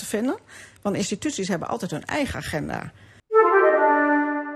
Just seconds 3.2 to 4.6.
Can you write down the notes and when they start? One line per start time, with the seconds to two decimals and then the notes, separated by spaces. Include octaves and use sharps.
3.32 A4
3.42 F4
3.51 G4
3.61 D#5
3.71 D4